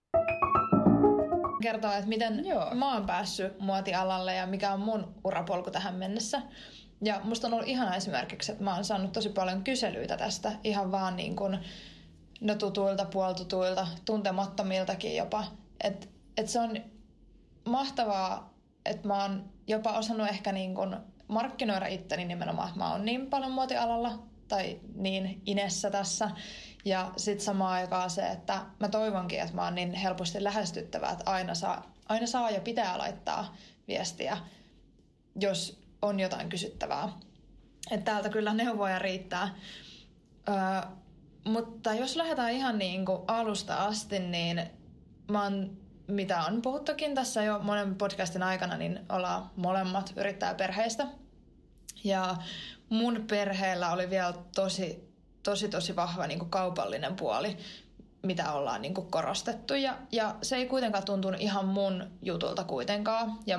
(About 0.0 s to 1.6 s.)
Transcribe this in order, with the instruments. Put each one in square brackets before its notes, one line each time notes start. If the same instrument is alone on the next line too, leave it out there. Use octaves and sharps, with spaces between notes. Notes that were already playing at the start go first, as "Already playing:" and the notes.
[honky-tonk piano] E5
D#7
C#6
E6
A1
A#1
G#4
D#5
F4
C#6